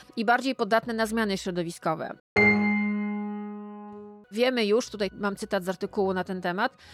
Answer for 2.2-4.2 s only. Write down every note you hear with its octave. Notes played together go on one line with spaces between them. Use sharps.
G#3 C7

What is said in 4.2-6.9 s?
Wiemy już, tutaj mam cytat z artykułu na ten temat,